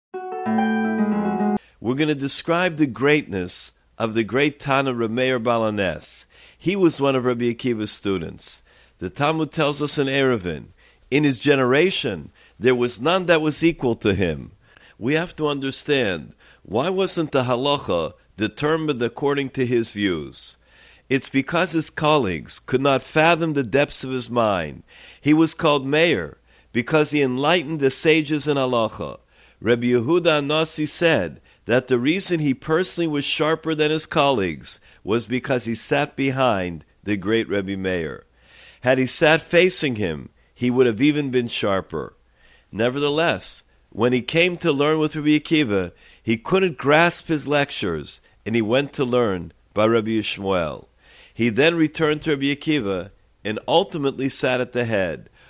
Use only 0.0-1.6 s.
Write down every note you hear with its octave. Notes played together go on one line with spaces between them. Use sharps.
F#4
A4
A2
G5
E4
G#3
F2
F#4
G#3